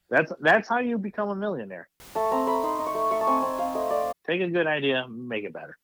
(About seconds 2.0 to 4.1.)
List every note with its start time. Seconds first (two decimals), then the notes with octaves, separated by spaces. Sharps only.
2.15 A3 A5
2.31 C4 A#5
2.47 A3 B5
2.63 D#4 C6
2.79 D#4
2.86 C#6
2.95 A3
3.11 A3 C#6
3.21 A5
3.27 C4 G#5
3.42 C4
3.58 C4 F5
3.75 A3 D#5
3.90 A3 D5